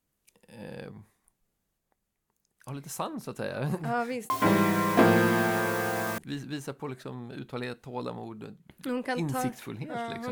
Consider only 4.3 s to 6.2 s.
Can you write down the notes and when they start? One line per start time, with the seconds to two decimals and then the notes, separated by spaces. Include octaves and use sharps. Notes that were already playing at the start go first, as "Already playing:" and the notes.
Already playing: C6
4.42 G#2 E3 G3
4.97 A2 F3 A#3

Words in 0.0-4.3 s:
eh, har lite sans så att säga. Ja,